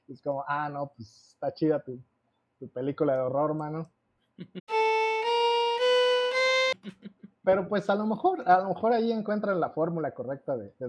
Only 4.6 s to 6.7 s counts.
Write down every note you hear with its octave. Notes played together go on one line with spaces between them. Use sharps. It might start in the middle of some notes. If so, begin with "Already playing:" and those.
A4
A#4
B4
C5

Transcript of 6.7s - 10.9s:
Pero pues a lo mejor, a lo mejor ahí encuentran la fórmula correcta de, de